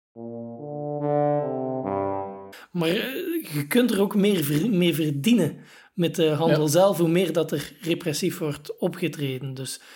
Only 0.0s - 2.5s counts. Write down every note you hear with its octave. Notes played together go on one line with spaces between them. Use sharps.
A#2
D3
D3
C3
G2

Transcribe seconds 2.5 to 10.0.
maar je kunt er ook meer mee verdienen met de handel zelf, hoe meer dat er repressief wordt opgetreden. Dus